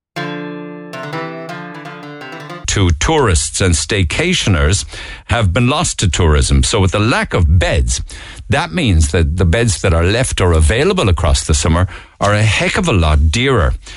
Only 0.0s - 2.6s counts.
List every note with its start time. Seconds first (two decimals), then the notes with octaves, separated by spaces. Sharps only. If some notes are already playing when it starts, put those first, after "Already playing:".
0.16 D3 F3
0.93 C3
1.03 D3
1.13 C3 E3
1.49 D3 F3
1.74 E3
1.85 D3 F3
2.03 D3
2.21 C3
2.32 E3
2.40 D3
2.49 F3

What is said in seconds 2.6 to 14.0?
to tourists and staycationers, have been lost to tourism. So with the lack of beds, that means that the beds that are left or available across the summer are a heck of a lot dearer.